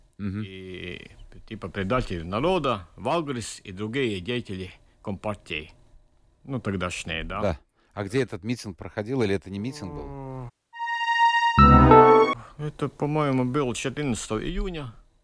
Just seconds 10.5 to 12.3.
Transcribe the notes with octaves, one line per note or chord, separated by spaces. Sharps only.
A#5
C#2 C3 B3 D#4 E6
A4 C#6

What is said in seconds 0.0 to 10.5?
И типа предатели народа, Вагрис и другие деятели Компартии. Ну, тогдашние, да. Да. А где этот митинг проходил, или это не митинг был?